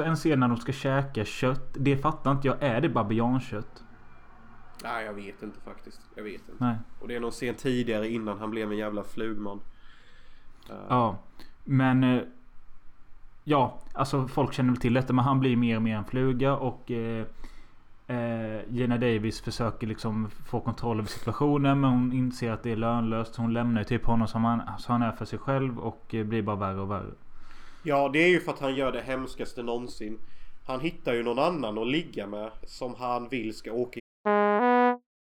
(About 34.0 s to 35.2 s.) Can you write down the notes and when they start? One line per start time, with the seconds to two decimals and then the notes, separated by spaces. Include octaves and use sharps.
34.26 G#3
34.60 B3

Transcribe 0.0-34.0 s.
en scen när de ska käka kött. Det fattar inte jag. Är det babiankött? Nej jag vet inte faktiskt. Jag vet inte. Nej. Och det är någon scen tidigare innan han blev en jävla flugman. Eh, Ja. Men... eh, Ja, alltså folk känner väl till detta men han blir mer och mer en fluga och... Eh, Gina Davis försöker liksom få kontroll över situationen men hon inser att det är lönlöst. Så hon lämnar ju typ honom som han, så han är för sig själv och blir bara värre och värre. Ja, det är ju för att han gör det hemskaste någonsin. Han hittar ju någon annan att ligga med som han vill ska åka